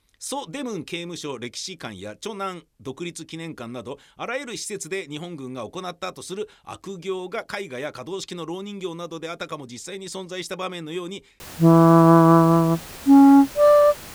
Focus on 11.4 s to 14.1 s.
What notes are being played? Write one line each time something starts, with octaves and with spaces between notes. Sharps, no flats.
E3
C#4
D5